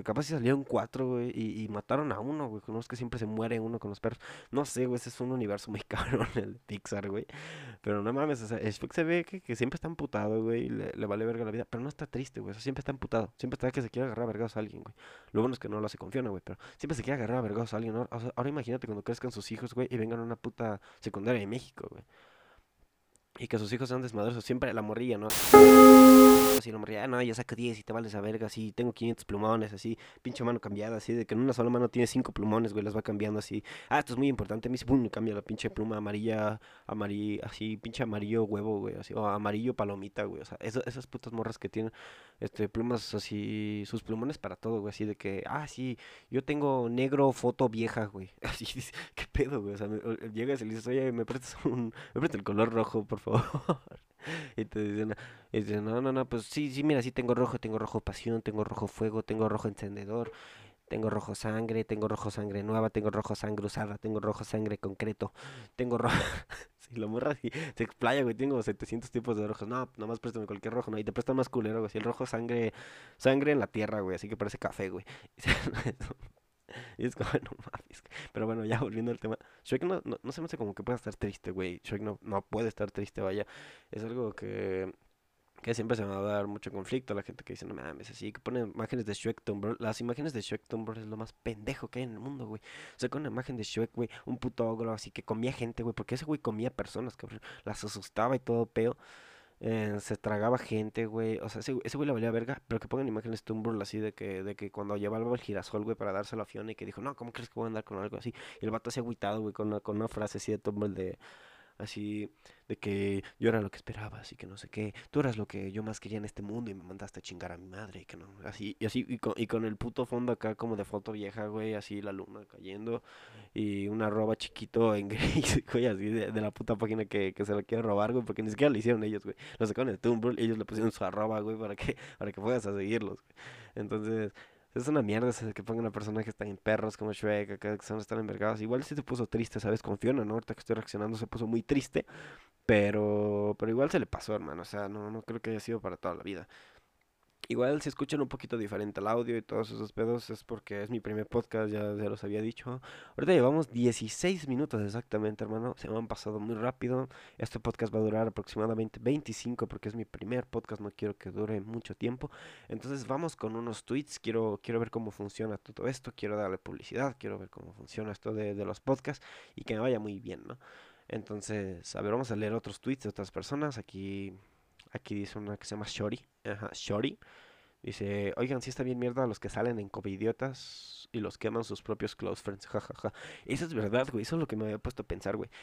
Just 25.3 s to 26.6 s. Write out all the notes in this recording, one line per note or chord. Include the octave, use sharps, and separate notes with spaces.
C4 G#4